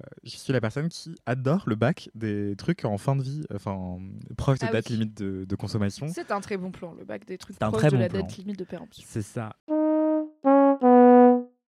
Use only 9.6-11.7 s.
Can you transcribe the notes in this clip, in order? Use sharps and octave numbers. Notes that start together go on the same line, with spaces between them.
D#4
C#4
B3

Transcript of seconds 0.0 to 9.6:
je suis la personne qui adore le bac des trucs en fin de vie, enfin proche de Ah date oui. limite de, de consommation. C'est un très bon plan, le bac des trucs C'est un proches très de bon la plan. date limite de péremption. C'est ça.